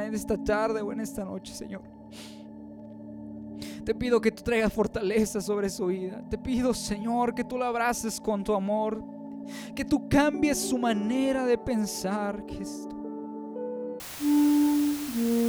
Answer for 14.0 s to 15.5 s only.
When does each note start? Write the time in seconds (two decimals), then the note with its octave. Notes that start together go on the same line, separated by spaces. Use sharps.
14.20 D4
15.08 C4
15.13 A#3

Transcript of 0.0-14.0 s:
en esta tarde o en esta noche, Señor. Te pido que tú traigas fortaleza sobre su vida. Te pido, Señor, que tú la abraces con tu amor. Que tú cambies su manera de pensar, Cristo.